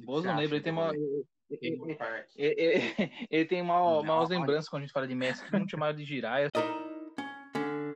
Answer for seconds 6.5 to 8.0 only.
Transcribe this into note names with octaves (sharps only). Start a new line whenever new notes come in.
D#4 E4 A#4 D5 D#5
C#4
D3 C#4